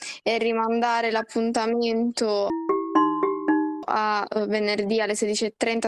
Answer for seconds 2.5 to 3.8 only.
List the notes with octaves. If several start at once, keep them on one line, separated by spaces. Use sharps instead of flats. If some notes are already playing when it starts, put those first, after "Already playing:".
Already playing: E4
G4
D#4 C6
G4
D#4